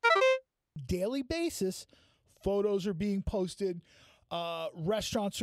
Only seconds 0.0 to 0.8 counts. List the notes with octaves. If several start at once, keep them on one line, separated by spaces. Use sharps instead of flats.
A#4
E5
G4
C5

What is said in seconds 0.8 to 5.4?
daily basis, photos are being posted uh, restaurants